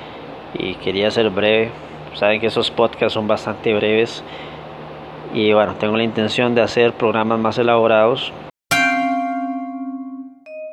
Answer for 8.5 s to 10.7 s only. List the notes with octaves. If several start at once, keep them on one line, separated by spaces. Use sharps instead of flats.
C4 C#4 F5 G5
D#5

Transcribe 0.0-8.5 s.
y quería ser breve. Saben que esos podcasts son bastante breves y bueno, tengo la intención de hacer programas más elaborados,